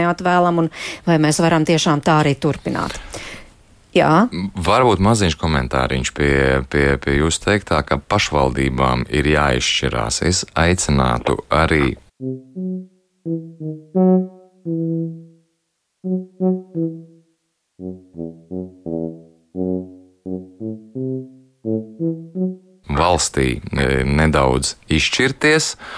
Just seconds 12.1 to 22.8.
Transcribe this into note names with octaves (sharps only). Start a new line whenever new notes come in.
C3
F#3
E3
D#3
F#3
E3
F#3
F#3
E3
F#2
E2
F#2
E2
F#2
F#2
A2
C3
A2
E3
F#3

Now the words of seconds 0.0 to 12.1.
neatvēlam, un vai mēs varam tiešām tā arī turpināt. Jā. Varbūt maziņš komentāriņš pie, pie, pie jūsu teiktā, ka pašvaldībām ir jāizšķirās. Es aicinātu arī